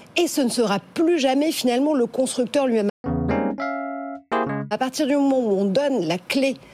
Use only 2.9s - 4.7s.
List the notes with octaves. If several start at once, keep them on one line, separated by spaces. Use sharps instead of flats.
E2 C#3 B3
G3 G#3 A#3 C4 C#4 D#4
C#4 E5 F5
A#3 E4 G4 G#4 C5
C#3 G#3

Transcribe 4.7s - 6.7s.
À partir du moment où on donne la clé